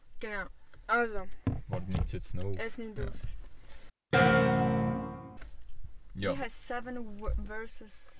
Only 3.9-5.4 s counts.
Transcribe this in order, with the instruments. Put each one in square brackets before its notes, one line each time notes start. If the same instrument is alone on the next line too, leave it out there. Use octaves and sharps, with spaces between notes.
[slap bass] A1 F#2 C3 [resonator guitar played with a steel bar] A#4 C5 F#5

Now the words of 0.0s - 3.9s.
Genau. Also, Warte, nimmt jetzt noch auf? es nimmt Ja. auf.